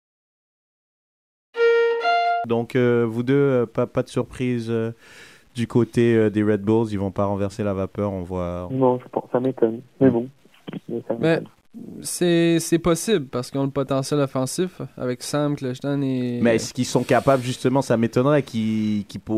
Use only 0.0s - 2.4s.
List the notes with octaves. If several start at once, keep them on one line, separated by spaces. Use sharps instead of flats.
A#4
F5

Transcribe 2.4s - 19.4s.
Donc, euh, vous deux, euh, pas, pas de surprise euh, du côté euh, des Red Bulls. Ils vont pas renverser la vapeur, on voit. Non, je pense, ça m'étonne. Mais bon. Mais ça Mais- m'étonne. C'est possible parce qu'ils ont le potentiel offensif avec Sam, Kleshtan et. Mais est-ce qu'ils sont capables, justement, ça m'étonnerait qu'ils